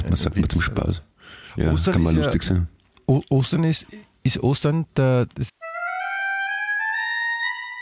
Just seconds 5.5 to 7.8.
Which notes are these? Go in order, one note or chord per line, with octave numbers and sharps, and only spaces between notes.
E5
F5
F#5
G5
G#5
A5
A#5
B5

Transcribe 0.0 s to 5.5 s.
ein man, sagt man zum Spaß. Ja, Ostern kann man ist ja- lustig sein. O Ostern ist, ist Ostern der, das